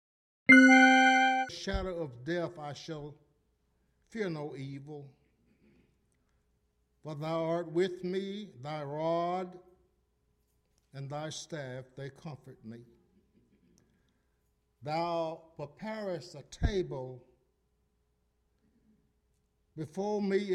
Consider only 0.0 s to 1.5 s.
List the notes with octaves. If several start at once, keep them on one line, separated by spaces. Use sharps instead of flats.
C4 F#6 C7
G5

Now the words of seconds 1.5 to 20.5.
shadow of death, I shall fear no evil. For thou art with me, thy rod and thy staff, they comfort me. Thou preparest a table before me